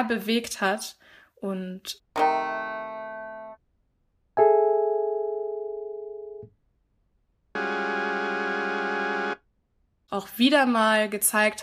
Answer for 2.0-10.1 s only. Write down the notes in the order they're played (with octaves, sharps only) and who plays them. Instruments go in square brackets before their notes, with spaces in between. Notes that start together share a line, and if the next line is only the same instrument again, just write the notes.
[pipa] C3 D#3 A3
[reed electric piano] G#4 A4 E5 G#5
[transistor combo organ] G3 G#3 C#4 F4 F#4 G#4